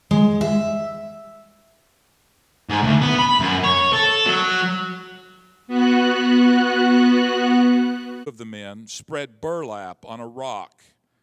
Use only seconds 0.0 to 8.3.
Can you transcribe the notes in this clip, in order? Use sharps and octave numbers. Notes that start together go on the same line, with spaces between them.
G#3
E5
G#2
D2
B3
B5
F#2
C#5
A4
F#3
B3 F#4 F#6